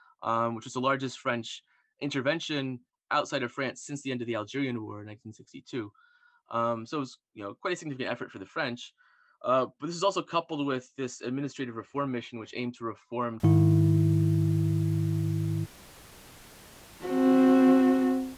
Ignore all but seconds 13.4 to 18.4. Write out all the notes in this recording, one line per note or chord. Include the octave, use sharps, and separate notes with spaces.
G#2 D#3 E4
C4 F#4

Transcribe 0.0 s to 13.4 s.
um, which was the largest French intervention outside of France since the end of the Algerian War in 1962. Um, so it was, you know, quite a significant effort for the French. Uh, but this is also coupled with this administrative reform mission, which aimed to reform